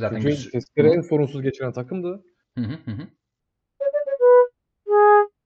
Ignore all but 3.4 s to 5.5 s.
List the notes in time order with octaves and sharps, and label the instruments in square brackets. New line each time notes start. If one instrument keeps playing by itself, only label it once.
[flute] C#5
D5
C#5
B4
G#4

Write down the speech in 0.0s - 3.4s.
Zaten Çünkü güç- testleri en sorunsuz geçiren takımdı Hı hı hı hı.